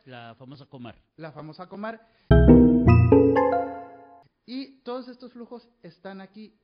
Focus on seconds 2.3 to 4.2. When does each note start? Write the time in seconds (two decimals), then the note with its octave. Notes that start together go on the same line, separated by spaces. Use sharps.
2.31 C2 B2 E3 G#4 E5 G6
2.48 D#3 B3 D#4 E4 G4 A#4
2.86 F2 A#2 F4 B5 D#6 E7
3.12 C#4 G#4 A4 B4
3.36 B4 C5 G#5 A5 C6
3.52 F5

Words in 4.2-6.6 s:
Y todos estos flujos están aquí.